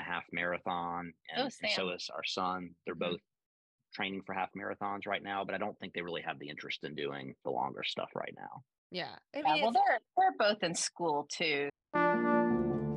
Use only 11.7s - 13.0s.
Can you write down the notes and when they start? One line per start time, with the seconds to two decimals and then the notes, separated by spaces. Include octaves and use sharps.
11.94 F3 D4
12.13 A#3
12.22 D4
12.32 F3
12.50 D2
12.70 D3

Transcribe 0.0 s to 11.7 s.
a half marathon, and, Oh, and so is our son. They're Mhm. both training for half marathons right now, but I don't think they really have the interest in doing the longer stuff right now. Yeah. I Yeah, well, they're they're both in school too,